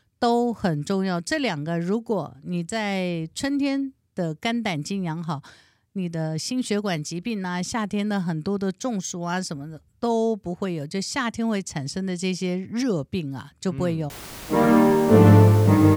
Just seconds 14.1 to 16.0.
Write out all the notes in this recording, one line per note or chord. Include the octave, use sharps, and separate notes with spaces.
D#3 G3 A#3
G#2 F3 A3 D4
G2 D#3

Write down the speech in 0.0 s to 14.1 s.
都很重要。这两个，如果你在春天的肝胆经养好，你的心血管疾病啊，夏天的很多的中暑啊什么的都不会有，就夏天会产生的这些热病啊就不会有。